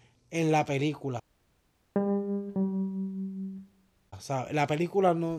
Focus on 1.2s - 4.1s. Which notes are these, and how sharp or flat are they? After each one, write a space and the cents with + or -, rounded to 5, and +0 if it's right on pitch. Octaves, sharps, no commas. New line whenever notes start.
G3 +40
G3 -35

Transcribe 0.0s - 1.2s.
en la película.